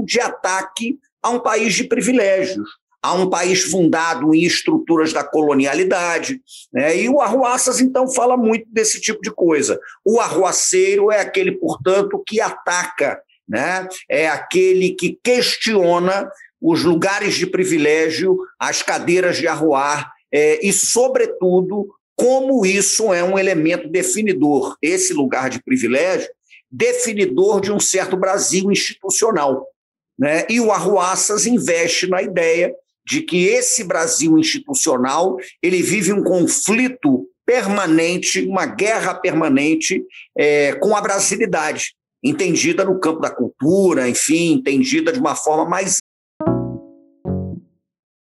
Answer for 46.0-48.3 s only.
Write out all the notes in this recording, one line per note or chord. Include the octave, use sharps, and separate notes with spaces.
D#4
B1 B2 F#3 C#4 E4
F#2 C#3 F#3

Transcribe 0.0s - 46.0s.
de ataque a um país de privilégios, a um país fundado em estruturas da colonialidade. Né? E o Arruaças, então, fala muito desse tipo de coisa. O arruaceiro é aquele, portanto, que ataca, né? é aquele que questiona os lugares de privilégio, as cadeiras de arruar, é, e, sobretudo, como isso é um elemento definidor, esse lugar de privilégio, definidor de um certo Brasil institucional. Né? E o Arruaças investe na ideia de que esse Brasil institucional ele vive um conflito permanente, uma guerra permanente é, com a brasilidade, entendida no campo da cultura, enfim, entendida de uma forma mais